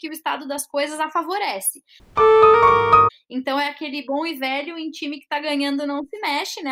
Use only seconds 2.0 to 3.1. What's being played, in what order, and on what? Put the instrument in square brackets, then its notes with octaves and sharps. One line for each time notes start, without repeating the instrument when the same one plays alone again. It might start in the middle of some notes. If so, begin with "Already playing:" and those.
[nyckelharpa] A4 [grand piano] D6
[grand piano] D#6
[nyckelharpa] A#4
[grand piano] C#6
D6
D#6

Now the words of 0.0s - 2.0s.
que o estado das coisas a favorece.